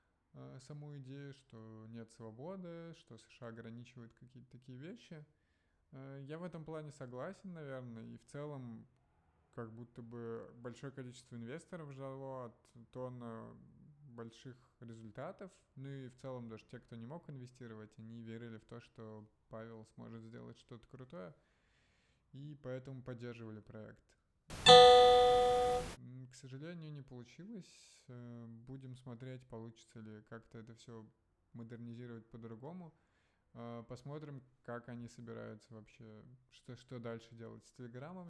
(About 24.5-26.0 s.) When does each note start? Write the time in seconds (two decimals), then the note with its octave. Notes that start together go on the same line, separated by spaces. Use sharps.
24.66 B3 A5